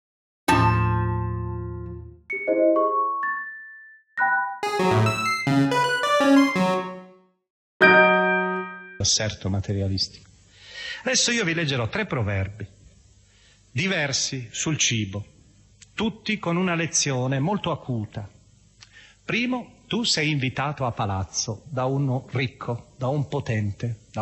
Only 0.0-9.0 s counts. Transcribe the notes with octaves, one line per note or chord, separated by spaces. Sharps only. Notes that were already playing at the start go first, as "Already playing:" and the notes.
D#2 A2 F3 A5
G4 C#7
E4 G4 G#4 C5 D#5
C#6
A6
G5 B5 F#6 A#6
G#4
F#3
A2
E6
C7
C#3
B4
F#6
D5
C#4
C6
F#3
F#3 D#5 G6 A#6 D7